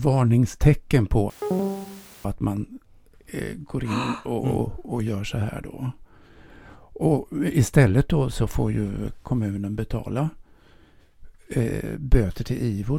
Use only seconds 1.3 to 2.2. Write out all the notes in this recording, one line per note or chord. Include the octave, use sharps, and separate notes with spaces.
G#4
F#3
G3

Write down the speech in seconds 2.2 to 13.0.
att man går in och, och, och gör så här då. Och istället då så får ju kommunen betala eh, böter till IVO